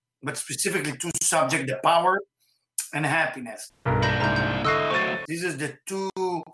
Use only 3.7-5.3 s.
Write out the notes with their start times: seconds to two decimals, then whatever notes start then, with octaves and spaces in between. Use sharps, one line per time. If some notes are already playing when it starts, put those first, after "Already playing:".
3.85 B1 G2 A#4
4.02 A#2 D4 B5 G6 A#6
4.20 C2 G#2 A#5 G6
4.36 G6
4.65 D3 E4 D#5 C#6 E6 F#6 A#6 C7
4.91 F#3 A3 C5 C#6 A6 D#7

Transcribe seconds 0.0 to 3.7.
but specifically to subject the power and happiness.